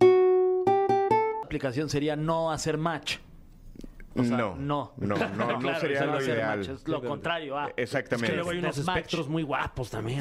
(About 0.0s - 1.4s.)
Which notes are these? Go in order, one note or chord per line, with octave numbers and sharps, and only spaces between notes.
F#4
G4
G4
A4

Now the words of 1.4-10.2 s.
aplicación sería no hacer match. O sea, no, no. no, no, no Claro, sería no lo ideal. match, es lo contrario. ah. Exactamente. Es que luego hay unos espectros muy guapos también.